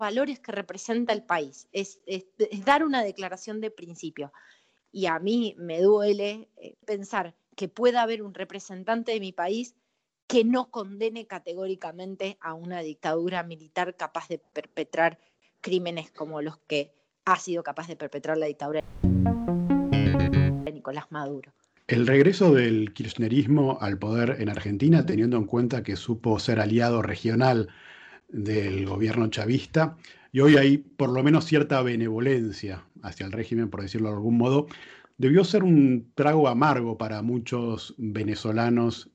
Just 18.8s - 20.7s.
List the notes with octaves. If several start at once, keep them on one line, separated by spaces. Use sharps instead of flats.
F#2 A#2
A#3
F3
C#4
G#2 C#3
F#2
F2 C#4
F#2 C#3